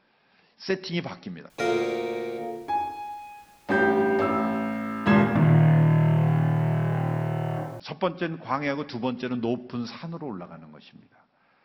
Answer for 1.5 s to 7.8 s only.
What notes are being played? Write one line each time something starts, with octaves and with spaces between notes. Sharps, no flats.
D2 A#2 A#3 A#4 F5
G#5
A1 G2 G4 G6
A1 E6
D#1 G#1 C#2 A#2 G#6 E7
A#2 D#3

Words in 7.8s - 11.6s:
첫 번째는 광야고 두 번째는 높은 산으로 올라가는 것입니다.